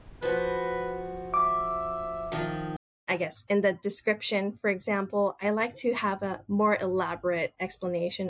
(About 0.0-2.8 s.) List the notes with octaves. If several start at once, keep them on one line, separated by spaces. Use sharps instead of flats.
F3 F#4 B4
E5 D6
D#3 F3